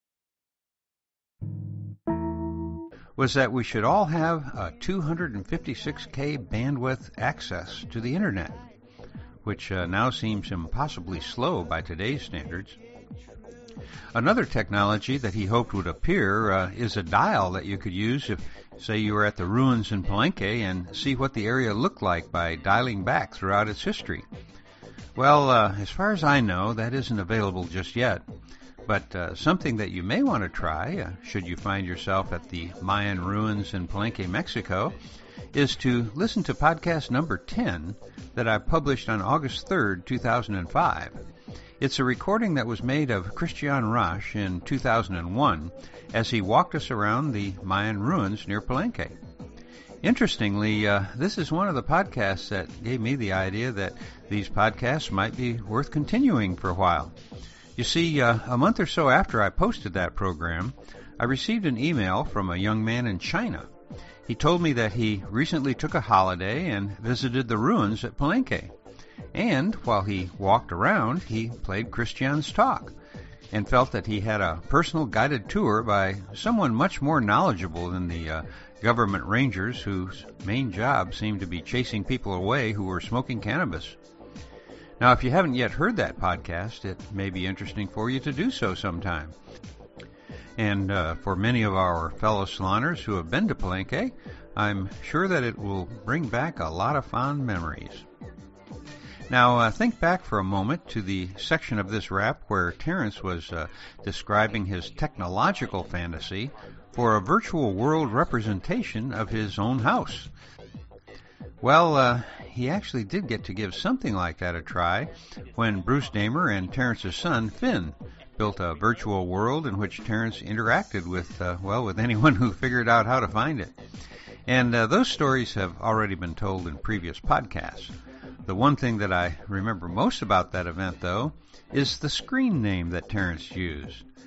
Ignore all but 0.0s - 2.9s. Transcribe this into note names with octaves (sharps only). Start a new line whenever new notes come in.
G#2 D3 E3
E2 E3 A3 E4 A#5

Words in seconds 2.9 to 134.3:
was that we should all have a 256k bandwidth access to the internet, which uh, now seems impossibly slow by today's standards. Another technology that he hoped would appear uh, is a dial that you could use if, say, you were at the ruins in Palenque and see what the area looked like by dialing back throughout its history. Well, uh, as far as I know, that isn't available just yet. But uh, something that you may want to try, uh, should you find yourself at the Mayan ruins in Palenque, Mexico, is to listen to podcast number 10 that I published on August 3rd, 2005. It's a recording that was made of Christian Rätsch in 2001 as he walked us around the Mayan ruins near Palenque. Interestingly, uh, this is one of the podcasts that gave me the idea that these podcasts might be worth continuing for a while. You see, uh, a month or so after I posted that program, I received an email from a young man in China. He told me that he recently took a holiday and visited the ruins at Palenque. And while he walked around, he played Christian's talk and felt that he had a personal guided tour by someone much more knowledgeable than the uh, government rangers whose main job seemed to be chasing people away who were smoking cannabis. Now, if you haven't yet heard that podcast, it may be interesting for you to do so sometime. And uh, for many of our fellow saloners who have been to Palenque, I'm sure that it will bring back a lot of fond memories. Now, uh, think back for a moment to the section of this rap where Terence was uh, describing his technological fantasy for a virtual world representation of his own house. Well, uh, he actually did get to give something like that a try when Bruce Damer and Terence's son, Finn, built a virtual world in which Terence interacted with, uh, well, with anyone who figured out how to find it. And uh, those stories have already been told in previous podcasts. The one thing that I remember most about that event, though, is the screen name that Terence used.